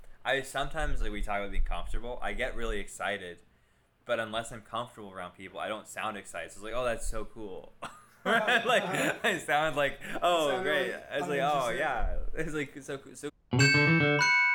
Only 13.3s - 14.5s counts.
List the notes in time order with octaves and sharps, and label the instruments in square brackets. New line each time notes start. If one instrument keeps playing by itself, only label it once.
[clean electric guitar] B2
[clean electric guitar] C#3 [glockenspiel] G6 C#7 E7
[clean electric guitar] D3
E3
D3
[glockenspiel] B5 F#6 C#7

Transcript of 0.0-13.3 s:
I sometimes like we talk about being comfortable. I get really excited, but unless I'm comfortable around people, I don't sound excited. So it's like, "Oh, that's so cool." like I sound like, "Oh, great!" really I was like, "Oh yeah." It's like so so